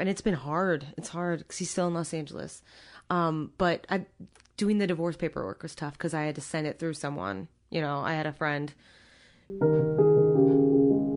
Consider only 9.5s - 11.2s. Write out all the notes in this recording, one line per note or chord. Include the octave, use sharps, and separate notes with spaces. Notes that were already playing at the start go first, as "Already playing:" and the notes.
Already playing: G3
D#3 A#4
D#3
D#3 G#4
D#3
C#3 G4
C#3
C#3
G#3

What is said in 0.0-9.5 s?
and it's been hard. It's hard because he's still in Los Angeles. Um, but I, doing the divorce paperwork was tough because I had to send it through someone. You know, I had a friend